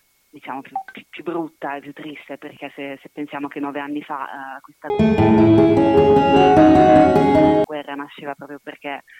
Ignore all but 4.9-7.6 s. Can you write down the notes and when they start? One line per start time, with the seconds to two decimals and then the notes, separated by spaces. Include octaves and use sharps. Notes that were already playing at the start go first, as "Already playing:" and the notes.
Already playing: G#4
4.99 A3
5.18 A2
5.38 E4
5.58 G#4
5.77 C#4
5.97 G#4
6.16 C#4
6.36 F#4
6.56 D#4
6.75 F#4
6.95 C#4
7.15 G#4
7.35 D#4